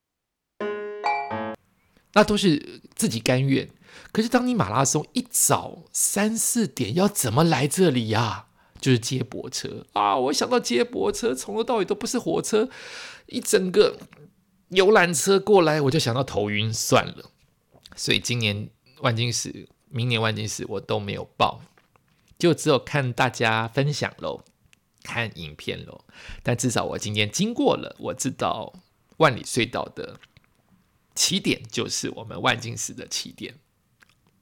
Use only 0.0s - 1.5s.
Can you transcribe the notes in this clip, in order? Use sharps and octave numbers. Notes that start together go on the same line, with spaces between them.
G#3
F5 G#5
A2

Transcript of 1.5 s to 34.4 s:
那都是自己甘愿。可是当你马拉松一早三四点要怎么来这里呀？就是接驳车啊！我想到接驳车从头到尾都不是火车，一整个游览车过来，我就想到头晕，算了。所以今年。万金石，明年万金石我都没有报，就只有看大家分享喽，看影片喽。但至少我今天经过了，我知道万里隧道的起点就是我们万金石的起点。